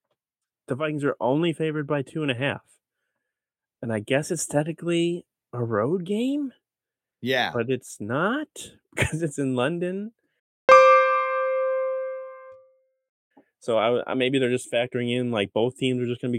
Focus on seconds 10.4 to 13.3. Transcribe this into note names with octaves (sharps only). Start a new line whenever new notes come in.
C5 D6